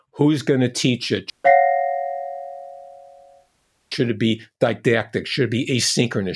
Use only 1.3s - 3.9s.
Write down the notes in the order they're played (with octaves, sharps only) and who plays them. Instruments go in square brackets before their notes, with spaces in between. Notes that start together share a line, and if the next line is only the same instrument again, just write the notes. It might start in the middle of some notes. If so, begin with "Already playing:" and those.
[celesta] C#5 F5 F#5 A#6 C7